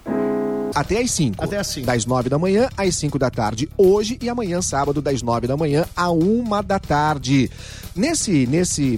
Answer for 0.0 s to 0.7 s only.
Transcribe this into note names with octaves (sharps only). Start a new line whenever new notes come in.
D3 G#3 C4 E4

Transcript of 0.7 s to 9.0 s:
Até às 5. Até às cinco. Das 9 da manhã às 5 da tarde hoje e amanhã, sábado, das 9 da manhã à 1 da tarde. Nesse, nesse